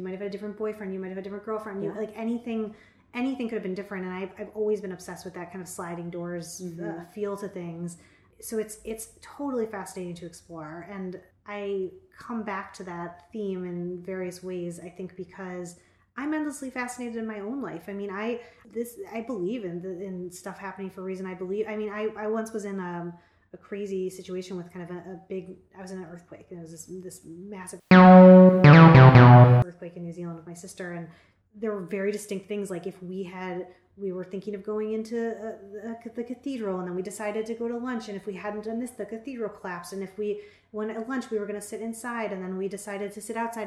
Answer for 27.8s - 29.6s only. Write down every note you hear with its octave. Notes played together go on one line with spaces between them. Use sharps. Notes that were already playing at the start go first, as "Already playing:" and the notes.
F#3
D3
E3
C3
B2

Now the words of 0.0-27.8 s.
might have had a different boyfriend. You might have a different girlfriend. You, like anything, anything could have been different. And I've, I've always been obsessed with that kind of sliding doors uh, mm-hmm. uh, feel to things. So it's it's totally fascinating to explore. And I come back to that theme in various ways. I think because I'm endlessly fascinated in my own life. I mean, I this I believe in the, in stuff happening for a reason. I believe. I mean, I I once was in um a crazy situation with kind of a, a, big i was in an earthquake and it was this, this massive